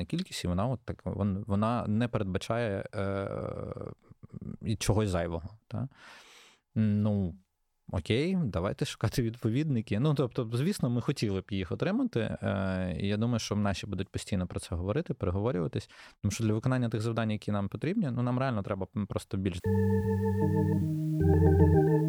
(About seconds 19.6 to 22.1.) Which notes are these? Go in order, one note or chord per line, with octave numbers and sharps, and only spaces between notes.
G2 A4
G2
D#3
D#3
F2 G4
A4
G4
D#3 A4
G4
A4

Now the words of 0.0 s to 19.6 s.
кількість, і вона от так вона не передбачає е, чогось зайвого. Та? Ну, Окей, давайте шукати відповідники. Ну, тобто, звісно, ми хотіли б їх отримати. Е, і я думаю, що наші будуть постійно про це говорити, переговорюватись. Тому що для виконання тих завдань, які нам потрібні, ну нам реально треба просто більш